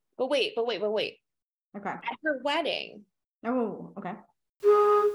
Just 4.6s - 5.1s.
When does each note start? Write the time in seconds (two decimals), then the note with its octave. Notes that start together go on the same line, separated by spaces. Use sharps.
4.64 G#4